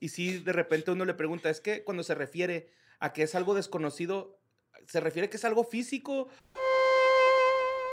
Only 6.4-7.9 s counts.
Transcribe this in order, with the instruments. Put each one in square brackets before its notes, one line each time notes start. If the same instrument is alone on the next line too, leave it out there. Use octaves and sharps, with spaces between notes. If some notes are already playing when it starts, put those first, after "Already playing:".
[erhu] C5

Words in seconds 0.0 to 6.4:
Y sí, de repente uno le pregunta, es que cuando se refiere a que es algo desconocido, ¿se refiere que es algo físico?